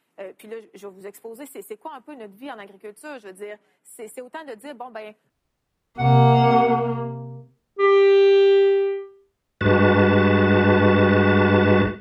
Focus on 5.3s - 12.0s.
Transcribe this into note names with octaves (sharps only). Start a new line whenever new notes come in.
C3 A#3 F#5
G4
G2 G#3 F#4 B4 A5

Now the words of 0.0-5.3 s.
Euh, puis là, je vais vous exposer, c'est quoi un peu notre vie en agriculture? Je veux dire, c'est autant de dire, bon, ben